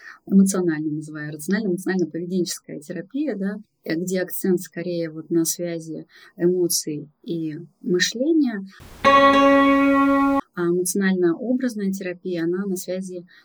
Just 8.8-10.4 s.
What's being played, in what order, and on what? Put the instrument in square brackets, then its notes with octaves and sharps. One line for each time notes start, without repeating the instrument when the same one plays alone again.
[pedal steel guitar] C#4 [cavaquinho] C#5
[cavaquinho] C#5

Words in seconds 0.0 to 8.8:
эмоционально называю, рационально-эмоционально-поведенческая терапия, да, где акцент скорее вот на связи эмоций и мышления,